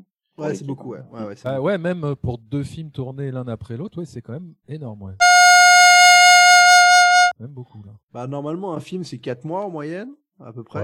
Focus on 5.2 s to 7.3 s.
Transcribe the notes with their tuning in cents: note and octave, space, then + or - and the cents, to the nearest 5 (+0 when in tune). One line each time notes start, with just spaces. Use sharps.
F5 +45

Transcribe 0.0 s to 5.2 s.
ouais c'est beaucoup, hein. ouais. Ouais, ouais, Ah beaucoup. ouais, même pour deux films tournés l'un après l'autre, ouais, c'est quand même énorme, ouais,